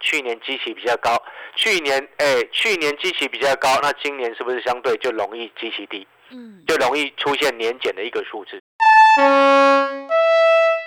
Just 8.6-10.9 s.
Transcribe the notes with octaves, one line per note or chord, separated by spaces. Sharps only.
A5
C#4
E5